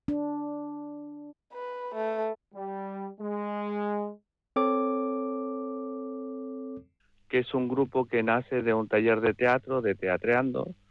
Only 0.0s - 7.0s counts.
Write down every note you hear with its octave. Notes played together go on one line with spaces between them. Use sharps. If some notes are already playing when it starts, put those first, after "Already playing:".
D4
B4
A3
G3
G#3
C4 A4 C#5 D6